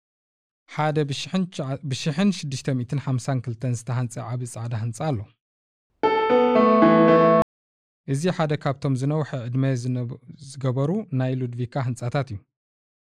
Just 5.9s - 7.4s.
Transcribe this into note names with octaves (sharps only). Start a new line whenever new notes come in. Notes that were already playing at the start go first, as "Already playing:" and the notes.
A4
B3
A3
E3
A3